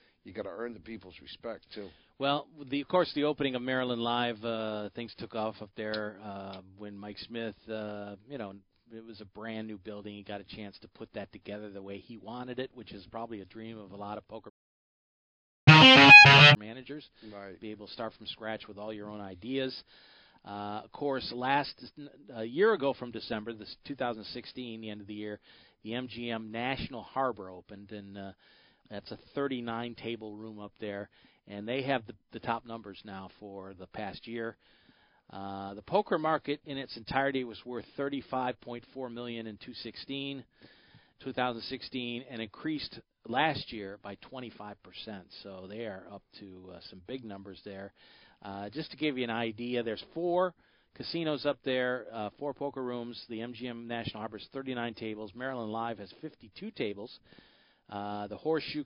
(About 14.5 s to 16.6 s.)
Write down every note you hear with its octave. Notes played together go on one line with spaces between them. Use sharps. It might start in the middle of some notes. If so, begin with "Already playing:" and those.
D#3
C4
C#3
G#5
C#3
D3